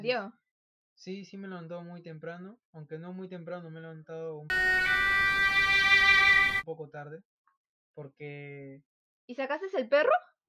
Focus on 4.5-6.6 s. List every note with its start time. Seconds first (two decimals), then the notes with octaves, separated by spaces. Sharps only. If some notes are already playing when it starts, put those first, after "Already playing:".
Already playing: F#4
4.80 F#4
4.85 G4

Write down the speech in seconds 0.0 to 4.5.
Diego? Sí, sí me he levantado muy temprano, aunque no muy temprano, me he levantado un